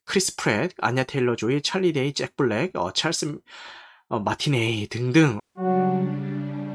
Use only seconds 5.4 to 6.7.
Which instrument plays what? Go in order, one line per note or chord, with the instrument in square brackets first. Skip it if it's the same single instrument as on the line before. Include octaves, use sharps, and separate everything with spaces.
[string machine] C#3 G3 D4 [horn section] F#3 F#4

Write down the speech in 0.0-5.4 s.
크리스 프랫, 아냐 테일러 조이, 찰리 데이, 잭 블랙, 어, 찰스 어, 마티네이 등등